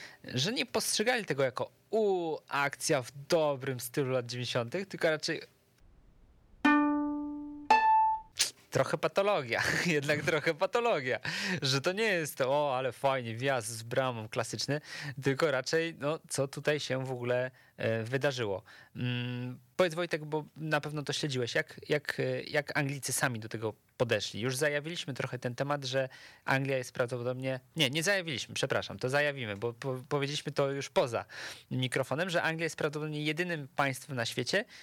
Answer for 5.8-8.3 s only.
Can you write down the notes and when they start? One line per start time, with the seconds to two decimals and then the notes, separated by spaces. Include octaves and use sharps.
6.65 D4
7.70 A5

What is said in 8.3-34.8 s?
trochę patologia, jednak trochę patologia, że to nie jest to, o, ale fajnie, wjazd z bramą klasyczny, tylko raczej, no, co tutaj się w ogóle e, wydarzyło. Mm, powiedz Wojtek, bo na pewno to śledziłeś, jak, jak, e, jak Anglicy sami do tego podeszli. Już zajawiliśmy trochę ten temat, że Anglia jest prawdopodobnie. Nie, nie zajawiliśmy, przepraszam, to zajawimy, bo po, powiedzieliśmy to już poza mikrofonem, że Anglia jest prawdopodobnie jedynym państwem na świecie,